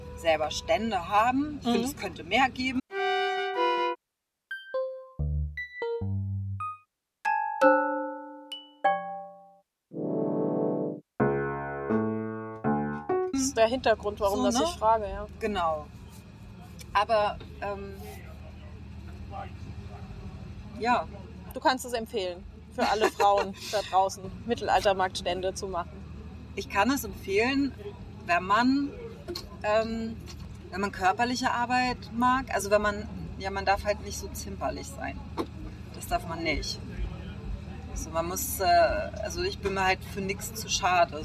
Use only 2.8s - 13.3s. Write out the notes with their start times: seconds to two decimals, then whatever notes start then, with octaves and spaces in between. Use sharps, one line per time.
2.93 G4 F#5
3.55 F4 B4
4.51 G6
4.74 C5
5.19 D2
5.57 B6
5.82 A#4
6.01 G2
6.60 D#6
7.25 G#5 A5 G#6
7.61 D4 C5 C#5 A5 E6 F#6
8.52 F#7
8.84 D5 G5 C#6
9.94 B2 D3 E3 F#3 G3 A3
11.20 C#2
11.89 A2
12.64 D2
13.09 F#4